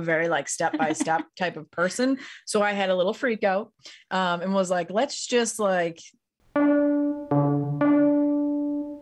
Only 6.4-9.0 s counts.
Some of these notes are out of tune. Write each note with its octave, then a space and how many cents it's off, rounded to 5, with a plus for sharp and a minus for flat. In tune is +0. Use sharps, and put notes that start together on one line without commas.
D4 -20
D3 -35
D4 -15